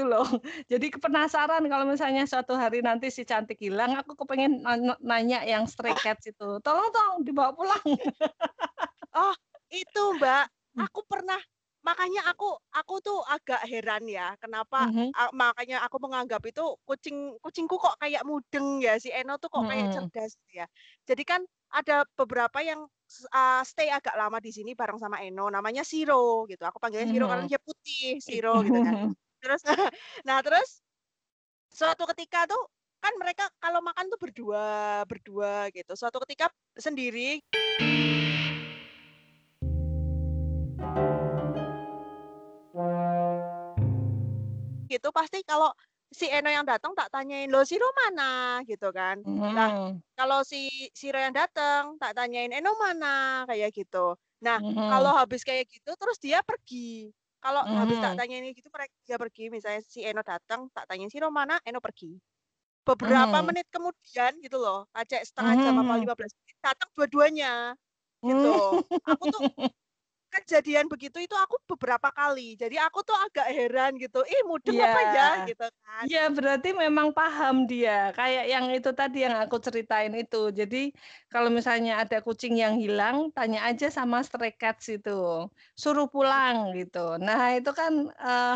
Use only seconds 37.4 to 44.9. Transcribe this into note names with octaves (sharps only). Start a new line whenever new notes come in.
A4 G5 G#6 B6
D#2 D#3 A#3 D4 E5
D#2 C3
D#2 D#4 F#4
D2 D3 D#3 G4 E5
D4 D#4
G#4 D#5 G#5
F3
G#2 C3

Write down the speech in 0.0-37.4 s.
loh. Jadi penasaran kalau misalnya suatu hari nanti si cantik hilang, aku kepengen nanya yang stray cats itu. Tolong dong dibawa pulang. oh, itu Mbak. Hmm. Aku pernah makanya aku aku tuh agak heran ya kenapa mm -hmm. makanya aku menganggap itu kucing kucingku kok kayak mudeng ya si Eno tuh kok kayak mm -hmm. cerdas ya jadi kan ada beberapa yang uh, stay agak lama di sini bareng sama Eno namanya Siro gitu aku panggilnya Siro mm -hmm. karena dia putih Siro gitu kan terus nah terus suatu ketika tuh kan mereka kalau makan tuh berdua berdua gitu suatu ketika sendiri